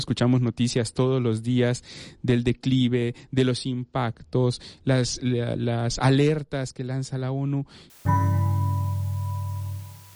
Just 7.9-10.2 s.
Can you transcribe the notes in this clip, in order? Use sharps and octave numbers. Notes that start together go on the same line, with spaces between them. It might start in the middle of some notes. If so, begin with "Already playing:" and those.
G2 C#3 E3 B5